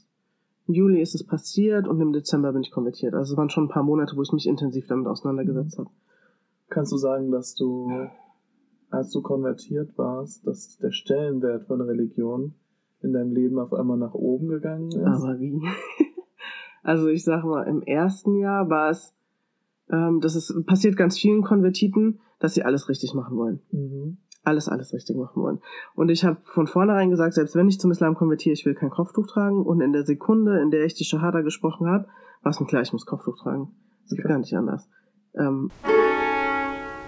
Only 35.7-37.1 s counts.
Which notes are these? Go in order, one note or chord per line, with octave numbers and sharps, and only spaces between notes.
C#4 D#4 F#4 A4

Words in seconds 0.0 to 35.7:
Juli ist es passiert und im Dezember bin ich konvertiert. Also es waren schon ein paar Monate, wo ich mich intensiv damit auseinandergesetzt habe. Kannst du sagen, dass du, als du konvertiert warst, dass der Stellenwert von Religion in deinem Leben auf einmal nach oben gegangen ist? Aber wie? Also ich sag mal, im ersten Jahr war es, ähm, das ist passiert ganz vielen Konvertiten, dass sie alles richtig machen wollen. Mhm. Alles, alles richtig machen wollen. Und ich habe von vornherein gesagt, selbst wenn ich zum Islam konvertiere, ich will kein Kopftuch tragen. Und in der Sekunde, in der ich die Shahada gesprochen habe, war es mir klar, ich muss Kopftuch tragen. Das geht gar nicht anders. Ähm,